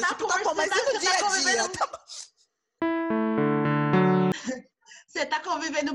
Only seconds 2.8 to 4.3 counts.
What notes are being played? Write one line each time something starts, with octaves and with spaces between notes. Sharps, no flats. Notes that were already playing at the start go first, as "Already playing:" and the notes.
E4
A3
D3
D3
F#3